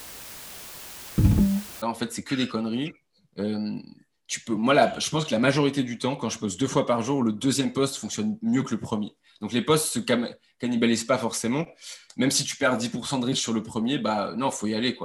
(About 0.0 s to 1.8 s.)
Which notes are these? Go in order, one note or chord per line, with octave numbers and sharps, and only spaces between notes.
G#2
G2
F#2
G3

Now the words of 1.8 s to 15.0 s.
En fait, c'est que des conneries. Moi, je pense que la majorité du temps, quand je poste deux fois par jour, le deuxième post fonctionne mieux que le premier. Donc les posts se cannibalisent pas forcément. Même si tu perds 10% de reach sur le premier, bah non, faut y aller.